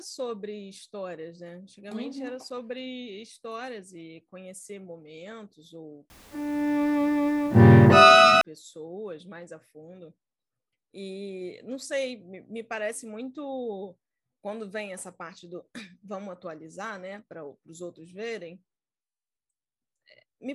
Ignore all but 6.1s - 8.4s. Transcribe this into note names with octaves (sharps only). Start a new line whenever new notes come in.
D4
G2 A#2 C#3 G3
E5 F#5 D#6 E6